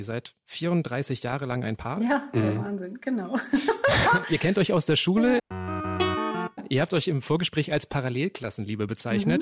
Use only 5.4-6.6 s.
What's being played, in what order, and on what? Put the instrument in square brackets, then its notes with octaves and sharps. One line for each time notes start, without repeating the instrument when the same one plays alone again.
[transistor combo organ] F#2
D#4
F#2
[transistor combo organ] D#4 [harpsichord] F#4
[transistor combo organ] A3
F3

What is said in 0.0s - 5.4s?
Ihr seid 34 Jahre lang ein Paar. Ja, mhm. Wahnsinn, genau. ihr kennt euch aus der Schule.